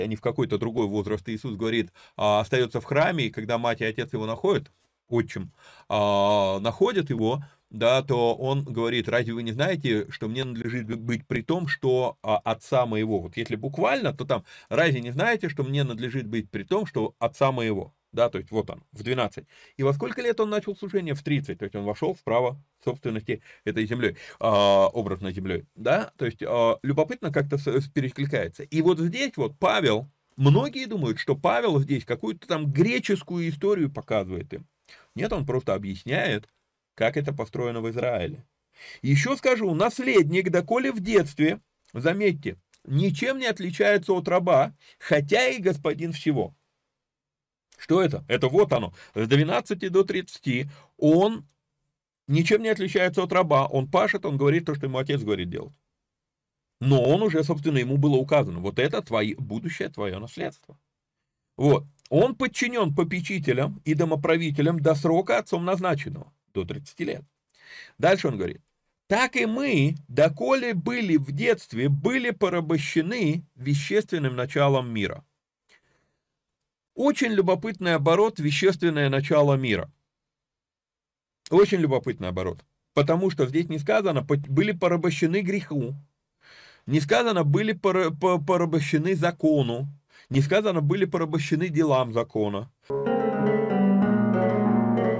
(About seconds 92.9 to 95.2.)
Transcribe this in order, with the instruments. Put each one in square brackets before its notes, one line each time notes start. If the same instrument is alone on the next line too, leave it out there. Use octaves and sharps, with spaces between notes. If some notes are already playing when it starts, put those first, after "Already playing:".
Already playing: [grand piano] C#3 G#3
[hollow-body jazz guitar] A#3 [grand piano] C4
[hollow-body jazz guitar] A3
G#3
[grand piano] C#3
[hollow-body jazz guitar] A3
[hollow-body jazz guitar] G3 [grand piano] B3
[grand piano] A#2 [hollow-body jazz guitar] G#3
[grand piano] F#3 [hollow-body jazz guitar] G#3
[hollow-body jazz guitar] A3
G#3
[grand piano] A#2
[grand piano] F#3 [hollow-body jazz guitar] A#3
[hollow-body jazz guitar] A3